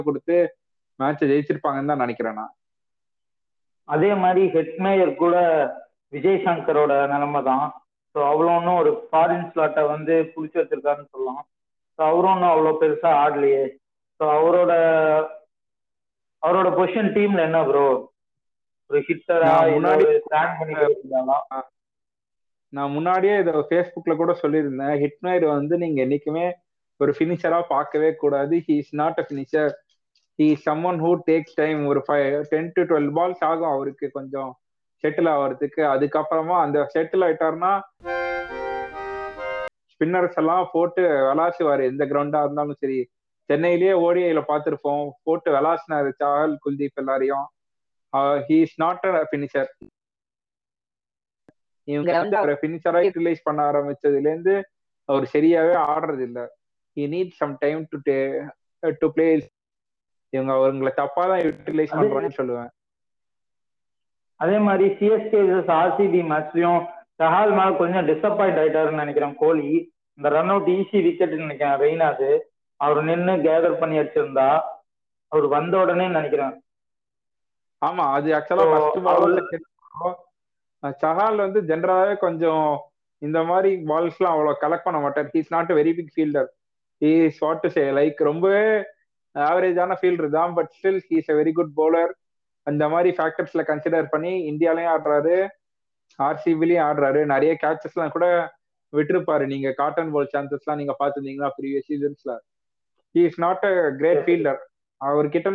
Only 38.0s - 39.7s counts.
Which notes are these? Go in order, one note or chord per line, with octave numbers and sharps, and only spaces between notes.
F4 C5 G5
C4 G4 A#4 G5
D#4 G4 D#5
D#4 C5 F5